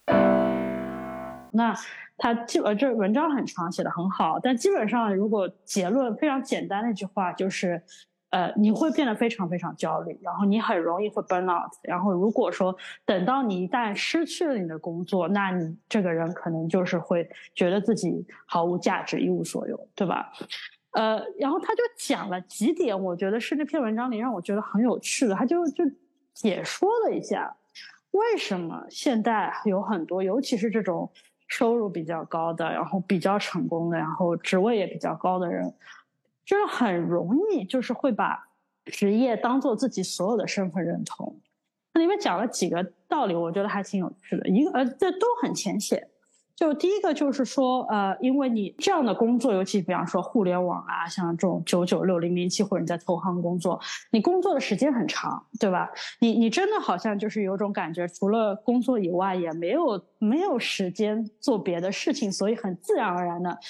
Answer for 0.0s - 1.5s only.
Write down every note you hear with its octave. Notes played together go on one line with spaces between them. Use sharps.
C2 B3 E4 D5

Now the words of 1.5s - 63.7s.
那他基呃这文章很长，写的很好，但基本上如果结论非常简单的一句话就是。呃，你会变得非常非常焦虑，然后你很容易会 burn out。然后如果说等到你一旦失去了你的工作，那你这个人可能就是会觉得自己毫无价值、一无所有，对吧？呃，然后他就讲了几点，我觉得是那篇文章里让我觉得很有趣的。他就就解说了一下，为什么现在有很多，尤其是这种收入比较高的，然后比较成功的，然后职位也比较高的人。就是很容易，就是会把职业当做自己所有的身份认同。那里面讲了几个道理，我觉得还挺有趣的。一个呃，这都很浅显。就第一个就是说，呃，因为你这样的工作，尤其比方说互联网啊，像这种九九六零零七，或者你在投行工作，你工作的时间很长，对吧？你你真的好像就是有种感觉，除了工作以外，也没有没有时间做别的事情，所以很自然而然的，